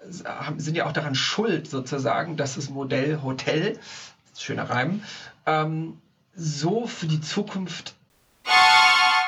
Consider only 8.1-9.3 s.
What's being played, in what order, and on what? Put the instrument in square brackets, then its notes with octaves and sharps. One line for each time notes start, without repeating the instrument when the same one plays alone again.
[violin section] F#5 A5 C6 C#6 D#6 F6